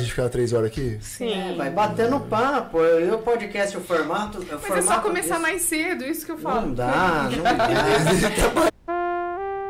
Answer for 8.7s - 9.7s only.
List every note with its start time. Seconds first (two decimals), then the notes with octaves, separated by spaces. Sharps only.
8.89 F4
9.37 G4